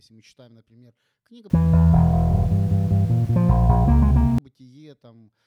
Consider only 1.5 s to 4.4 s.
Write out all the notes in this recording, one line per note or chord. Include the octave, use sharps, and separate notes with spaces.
E2 E3
E2
E1
E1
G2
G2
G2
G2
A#2
A#2
F3
A#1
A#1
C#2 A#3
G#3
C3
A#3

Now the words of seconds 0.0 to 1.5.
Если мы читаем, например, книга